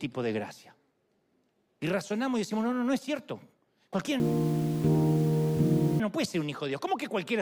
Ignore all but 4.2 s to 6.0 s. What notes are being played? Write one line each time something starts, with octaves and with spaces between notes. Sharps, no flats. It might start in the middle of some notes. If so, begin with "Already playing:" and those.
Already playing: D#3 A#3 D4 F4
D#3 A#3 D#4 G4 A#4
D3 F3 A#3 D#4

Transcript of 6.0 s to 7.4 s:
no puede ser un hijo de Dios. ¿Cómo que cualquiera